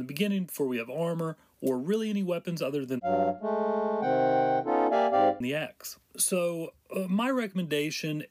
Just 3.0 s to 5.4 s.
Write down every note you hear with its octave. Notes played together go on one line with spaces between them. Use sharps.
G2 F#3 F5
G#3 A3
C3 D#3 C4 F#5 G5
B3 C#4 D#4 F4 A4
A#3 G4 D5 E5 F5 G#5
G#2 C4 G4 D5 F5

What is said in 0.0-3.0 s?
the beginning before we have armor or really any weapons other than